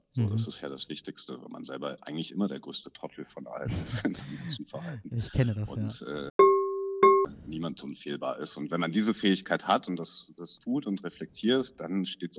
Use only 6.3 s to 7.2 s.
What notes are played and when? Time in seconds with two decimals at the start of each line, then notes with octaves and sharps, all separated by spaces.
6.39 G4
7.03 G4